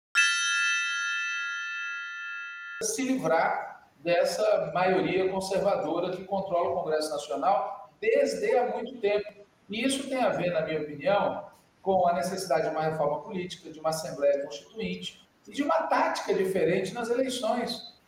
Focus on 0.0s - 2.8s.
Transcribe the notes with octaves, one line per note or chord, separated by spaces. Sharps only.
F6 G#6 A6 B6 E7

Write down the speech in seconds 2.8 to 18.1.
se livrar dessa maioria conservadora que controla o Congresso Nacional desde há muito tempo. E isso tem a ver, na minha opinião, com a necessidade de uma reforma política, de uma Assembleia Constituinte e de uma tática diferente nas eleições.